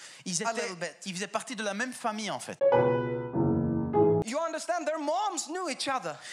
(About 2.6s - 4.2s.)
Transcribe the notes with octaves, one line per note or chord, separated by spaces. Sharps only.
C#5
C#2 B2 B4
F#1 E2 C#3
A1 G#2 E3 G#4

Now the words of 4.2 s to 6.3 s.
You understand? Their moms knew each other.